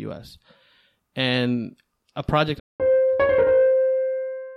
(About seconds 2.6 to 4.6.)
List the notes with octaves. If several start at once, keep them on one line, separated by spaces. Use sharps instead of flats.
C5
C#5
C5
A#4
C5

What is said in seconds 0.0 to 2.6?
U.S. And a project